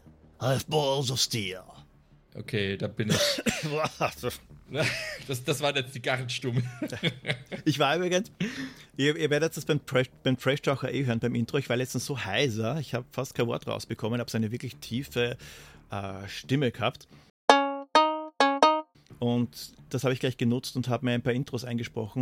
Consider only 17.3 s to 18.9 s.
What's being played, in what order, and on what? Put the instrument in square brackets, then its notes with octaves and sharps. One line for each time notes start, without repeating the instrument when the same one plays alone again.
[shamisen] C#4
D#4
C#4
D#4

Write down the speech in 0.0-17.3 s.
I have Balls of Steel. Okay, da bin ich. Das, das war jetzt die Gartenstumme. Ich war übrigens, ihr, ihr werdet das beim, Trash, beim Trash-Taucher eh hören, beim Intro. Ich war letztens so heiser, ich habe fast kein Wort rausbekommen, habe so eine wirklich tiefe äh, Stimme gehabt.